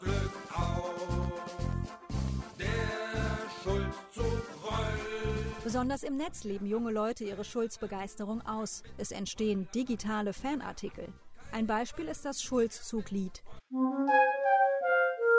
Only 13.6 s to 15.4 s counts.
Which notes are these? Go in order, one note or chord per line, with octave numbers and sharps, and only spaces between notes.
C4
C#4
C5 G#5
C#5
G5
C#5
C5 F5
A#4